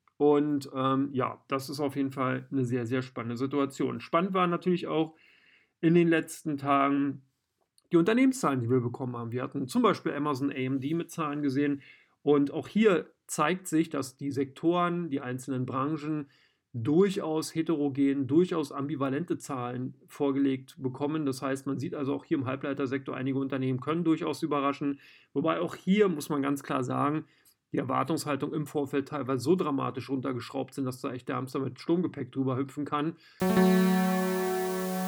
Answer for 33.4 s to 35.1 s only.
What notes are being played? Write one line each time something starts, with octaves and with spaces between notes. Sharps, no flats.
F#3
A3
F#3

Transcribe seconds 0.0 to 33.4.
Und ähm, ja, das ist auf jeden Fall eine sehr, sehr spannende Situation. Spannend war natürlich auch in den letzten Tagen die Unternehmenszahlen, die wir bekommen haben. Wir hatten zum Beispiel Amazon AMD mit Zahlen gesehen. Und auch hier zeigt sich, dass die Sektoren, die einzelnen Branchen durchaus heterogen, durchaus ambivalente Zahlen vorgelegt bekommen. Das heißt, man sieht also auch hier im Halbleitersektor, einige Unternehmen können durchaus überraschen. Wobei auch hier muss man ganz klar sagen, die Erwartungshaltung im Vorfeld teilweise so dramatisch runtergeschraubt sind, dass da echt der Hamster mit Sturmgepäck drüber hüpfen kann.